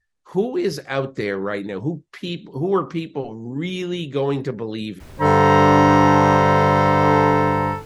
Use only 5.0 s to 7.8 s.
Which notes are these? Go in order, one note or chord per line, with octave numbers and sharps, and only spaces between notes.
G2 D3 A4 C5 A#5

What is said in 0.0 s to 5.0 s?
who is out there right now who people who are people really going to believe